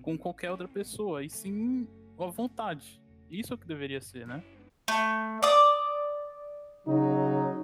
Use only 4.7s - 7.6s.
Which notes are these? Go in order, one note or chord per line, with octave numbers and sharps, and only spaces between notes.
A3
D5 D#6
C#3 F#3 D#4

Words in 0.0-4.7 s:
com qualquer outra pessoa, e sim à vontade. Isso é o que deveria ser, né?